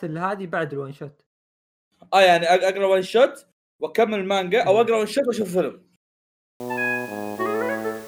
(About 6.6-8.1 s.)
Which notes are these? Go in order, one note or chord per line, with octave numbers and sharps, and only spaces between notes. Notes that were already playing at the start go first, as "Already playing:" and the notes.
Already playing: B2
A5
G#5
G#2
A2 F#4
G#4
A4
B4
C#5
A4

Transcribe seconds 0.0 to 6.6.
هذه بعد ال one shot. آه يعني أق- أقرأ one shot وأكمل المانجا أو أقرأ one shot وأشوف فيلم.